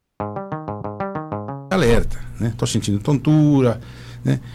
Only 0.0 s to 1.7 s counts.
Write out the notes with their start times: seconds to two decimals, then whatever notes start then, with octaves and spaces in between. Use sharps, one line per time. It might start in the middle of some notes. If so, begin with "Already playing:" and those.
0.20 G#2
0.36 G3
0.52 D#3
0.68 G#2
0.84 G#2
1.00 G3
1.15 D#3
1.32 G#2
1.48 C#3